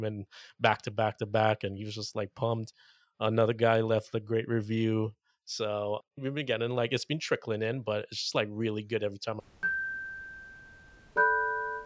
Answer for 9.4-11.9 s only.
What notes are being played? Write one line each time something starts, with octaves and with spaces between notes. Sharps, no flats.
G6
A4 D5 B5 F#6 G6